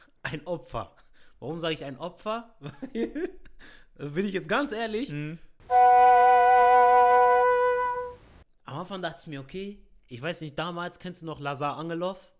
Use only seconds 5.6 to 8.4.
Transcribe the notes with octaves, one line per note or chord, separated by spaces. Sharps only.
B4 F#5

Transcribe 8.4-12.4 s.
am Anfang dachte ich mir, okay, ich weiß nicht, damals kennst du noch Lazar Angelov?